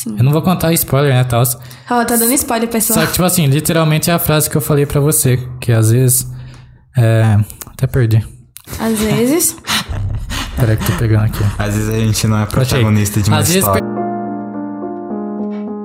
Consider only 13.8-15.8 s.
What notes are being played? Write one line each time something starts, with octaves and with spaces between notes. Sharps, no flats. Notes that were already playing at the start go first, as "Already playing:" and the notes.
Already playing: A#2 G#3 D4
F4
D4
D4
F4
G#3
G#3
G#3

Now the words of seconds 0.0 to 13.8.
Eu não vou contar spoiler, né, tal. Ó, tá dando spoiler, pessoal. Só que, tipo assim, literalmente é a frase que eu falei pra você, que às vezes. É. Até perdi. Às vezes. Peraí que eu tô pegando aqui. Às vezes a gente não é Achei. protagonista de uma Às vezes história.